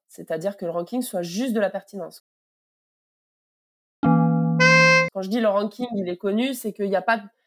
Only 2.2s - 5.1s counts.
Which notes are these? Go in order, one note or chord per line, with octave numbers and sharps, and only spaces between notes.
E3 A#3 C#4
C5